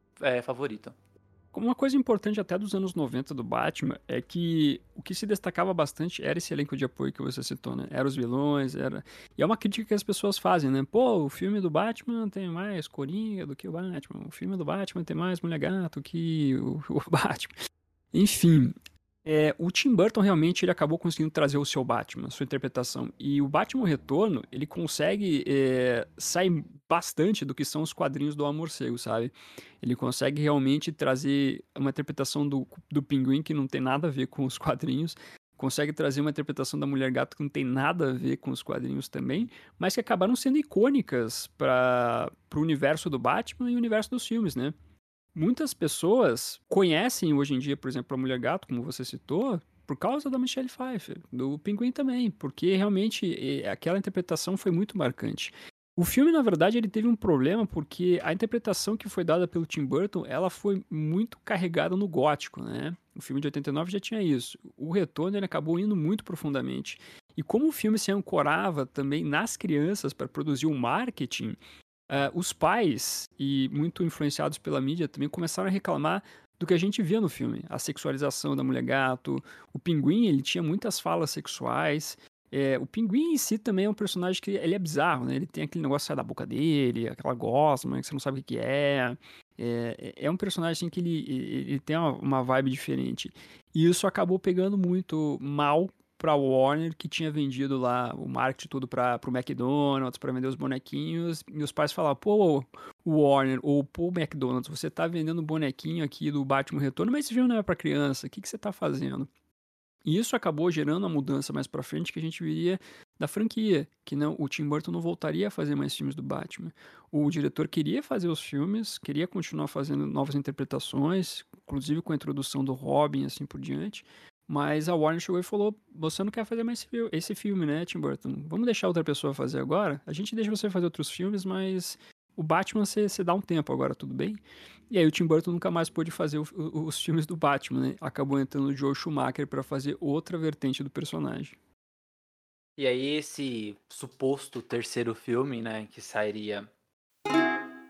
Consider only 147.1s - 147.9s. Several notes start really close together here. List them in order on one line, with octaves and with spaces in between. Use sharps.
G#4 C4 E4 F#4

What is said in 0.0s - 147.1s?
é, favorito. Como uma coisa importante até dos anos 90 do Batman é que o que se destacava bastante era esse elenco de apoio que você citou, né? Era os vilões, era. E é uma crítica que as pessoas fazem, né? Pô, o filme do Batman tem mais Coringa do que o Batman. O filme do Batman tem mais Mulher Gato que o, o Batman. Enfim, é, o Tim Burton realmente ele acabou conseguindo trazer o seu Batman, sua interpretação. E o Batman Retorno, ele consegue é, sair bastante do que são os quadrinhos do Amor Cego, sabe? Ele consegue realmente trazer uma interpretação do, do pinguim que não tem nada a ver com os quadrinhos. Consegue trazer uma interpretação da Mulher Gato que não tem nada a ver com os quadrinhos também, mas que acabaram sendo icônicas para o universo do Batman e o universo dos filmes, né? Muitas pessoas conhecem hoje em dia, por exemplo, a Mulher Gato, como você citou, por causa da Michelle Pfeiffer, do Pinguim também, porque realmente aquela interpretação foi muito marcante. O filme, na verdade, ele teve um problema porque a interpretação que foi dada pelo Tim Burton, ela foi muito carregada no gótico, né? O filme de 89 já tinha isso. O retorno ele acabou indo muito profundamente. E como o filme se ancorava também nas crianças para produzir o marketing, Uh, os pais, e muito influenciados pela mídia, também começaram a reclamar do que a gente via no filme. A sexualização da mulher gato. O pinguim, ele tinha muitas falas sexuais. É, o pinguim em si também é um personagem que ele é bizarro, né? Ele tem aquele negócio que sai da boca dele, aquela gosma que você não sabe o que é. É, é um personagem assim, que ele, ele tem uma vibe diferente. E isso acabou pegando muito mal para Warner que tinha vendido lá o marketing tudo para o McDonald's para vender os bonequinhos e os pais falavam pô Warner ou pô McDonald's você tá vendendo bonequinho aqui do Batman Retorno mas esse filme não é para criança o que que você tá fazendo e isso acabou gerando uma mudança mais para frente que a gente viria da franquia, que não o Tim Burton não voltaria a fazer mais filmes do Batman. O diretor queria fazer os filmes, queria continuar fazendo novas interpretações, inclusive com a introdução do Robin assim por diante, mas a Warner chegou e falou: Você não quer fazer mais esse filme, né, Tim Burton? Vamos deixar outra pessoa fazer agora? A gente deixa você fazer outros filmes, mas o Batman você, dá um tempo agora, tudo bem? E aí o Tim Burton nunca mais pôde fazer o, o, os filmes do Batman, né? Acabou entrando o Joe Schumacher para fazer outra vertente do personagem. E aí esse suposto terceiro filme, né, que sairia